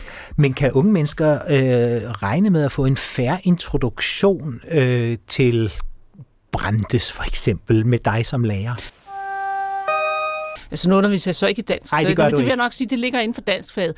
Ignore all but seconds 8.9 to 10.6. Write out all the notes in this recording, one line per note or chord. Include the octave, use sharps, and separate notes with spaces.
G4
D#5 D#6